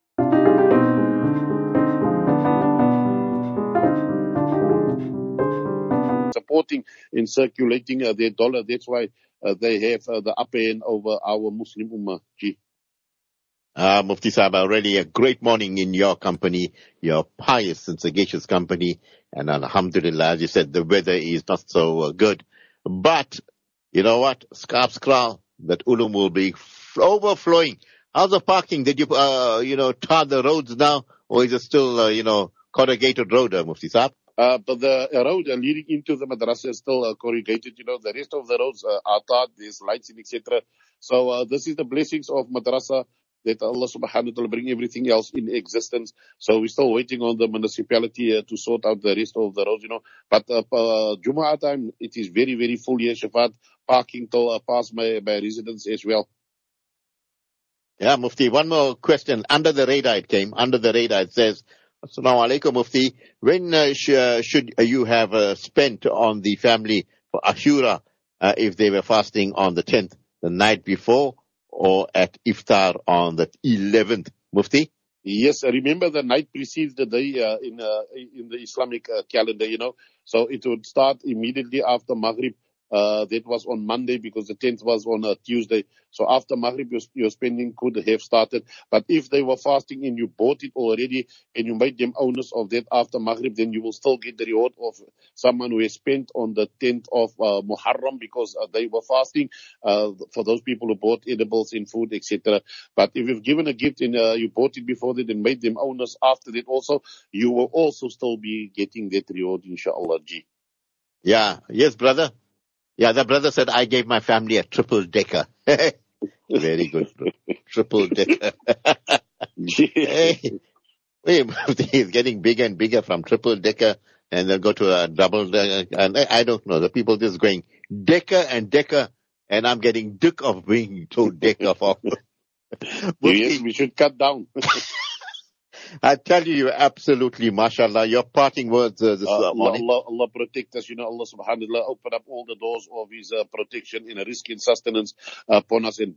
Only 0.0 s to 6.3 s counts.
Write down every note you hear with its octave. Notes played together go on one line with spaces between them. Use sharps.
C3 D4 F4
D#4 G4
G3 F4 G#4
D#4 G4
B2 C4 D#4
G#3
D3
G#3
D3 C4 D#4
F3 G#3
D3 B3 D4
B3 D4
G3
B3 D4
B2 B3 D4
G3
B2
G#3
F4
D3 C4 D#4
G3
D3 D4 F4
D#4 G4
F3 G#3
F4 G#4
C3
G3
D3 G#4 C5
G3
C3 B3 D4
B3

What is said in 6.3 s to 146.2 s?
supporting and circulating uh, their dollar. That's why uh, they have uh, the upper hand over our Muslim ummah. Gee. Uh, Mufti Sahib, already a great morning in your company, your pious and sagacious company. And Alhamdulillah, as you said, the weather is not so uh, good. But, you know what? Scarp scroll, that ulum will be f- overflowing. How's the parking? Did you, uh, you know, tar the roads now? Or is it still, uh, you know, corrugated road, uh, Mufti Sahib? Uh, but the road uh, leading into the madrasa is still uh, corrugated. You know, the rest of the roads uh, are tarred. There's lights etc. So uh, this is the blessings of madrasa that Allah subhanahu wa ta'ala bring everything else in existence. So we're still waiting on the municipality uh, to sort out the rest of the roads, you know. But uh, uh, Jumu'ah time, it is very, very full here, Shafat. Parking till uh, past my, my residence as well. Yeah, Mufti, one more question. Under the radar it came. Under the radar it says, Assalamu alaikum, Mufti. When uh, sh- uh, should you have uh, spent on the family for Ashura uh, if they were fasting on the 10th, the night before, or at iftar on the 11th, Mufti? Yes, remember the night precedes the day uh, in uh, in the Islamic uh, calendar. You know, So it would start immediately after Maghrib uh, that was on Monday because the 10th was on a Tuesday. So after Maghrib, your, your spending could have started. But if they were fasting and you bought it already and you made them owners of that after Maghrib, then you will still get the reward of someone who has spent on the 10th of uh, Muharram because uh, they were fasting uh, for those people who bought edibles and food, etc. But if you've given a gift and uh, you bought it before that and made them owners after that also, you will also still be getting that reward, inshallah. G. Yeah. Yes, brother. Yeah, the brother said I gave my family a triple decker. Very good. triple decker. hey, he's getting bigger and bigger from triple decker and they'll go to a double decker. And I don't know. The people just going decker and decker and I'm getting dick of being told decker for. yes, we should cut down. I tell you, you're absolutely, mashallah, your parting words uh, this uh, uh, morning. Allah, Allah protect us. You know, Allah subhanahu wa ta'ala open up all the doors of His uh, protection and rizq and sustenance upon us and